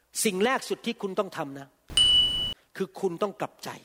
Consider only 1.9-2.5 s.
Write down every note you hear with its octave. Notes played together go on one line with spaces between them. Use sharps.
F#7